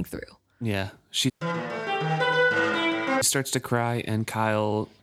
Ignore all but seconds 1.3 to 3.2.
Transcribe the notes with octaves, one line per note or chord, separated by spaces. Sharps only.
E3
A#2
A3
G4
D#3
B4
B4
G#2
E4
A2
C4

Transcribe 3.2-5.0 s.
starts to cry, and Kyle